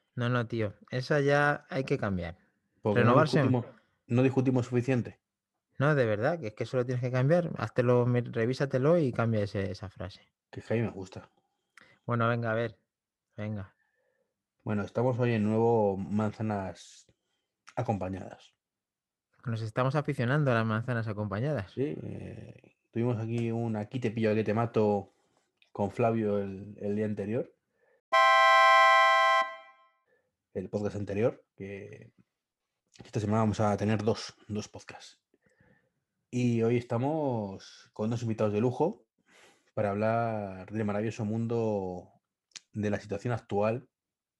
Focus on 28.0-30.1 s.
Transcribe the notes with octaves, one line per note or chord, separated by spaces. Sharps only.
E5 G5 C6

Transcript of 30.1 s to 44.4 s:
el podcast anterior, que esta semana vamos a tener dos, dos podcasts. Y hoy estamos con dos invitados de lujo para hablar del maravilloso mundo de la situación actual